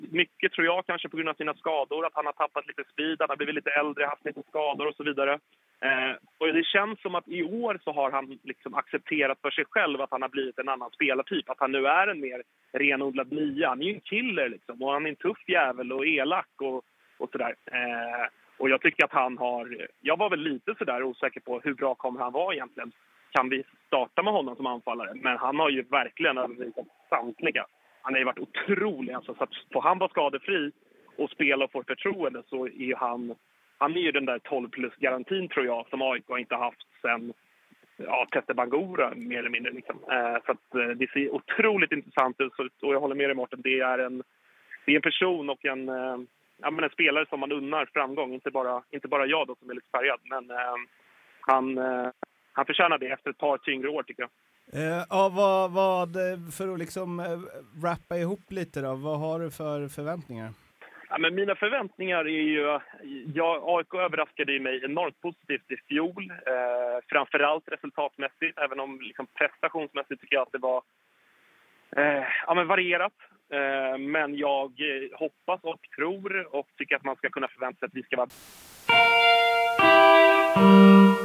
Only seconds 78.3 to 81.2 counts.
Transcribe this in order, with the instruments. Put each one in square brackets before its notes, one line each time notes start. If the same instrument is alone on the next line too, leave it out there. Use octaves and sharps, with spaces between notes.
[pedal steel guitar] A#4 [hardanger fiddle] F5
[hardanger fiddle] E4 [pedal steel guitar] G4
[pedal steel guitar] G3 [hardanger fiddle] A#4